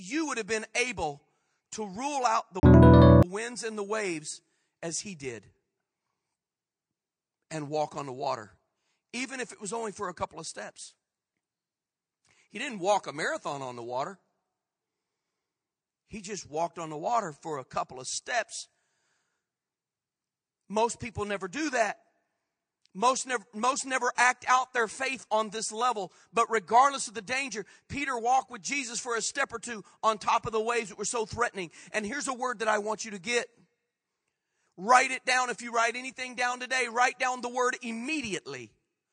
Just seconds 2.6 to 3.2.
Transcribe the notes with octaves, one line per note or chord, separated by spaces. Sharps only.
E2 B2 F#3 D4
E4
B4
D5
C#5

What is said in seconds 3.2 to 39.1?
winds and the waves as he did and walk on the water, even if it was only for a couple of steps. He didn't walk a marathon on the water. He just walked on the water for a couple of steps. Most people never do that. Most never, most never act out their faith on this level. But regardless of the danger, Peter walked with Jesus for a step or two on top of the waves that were so threatening. And here's a word that I want you to get. Write it down. If you write anything down today, write down the word immediately.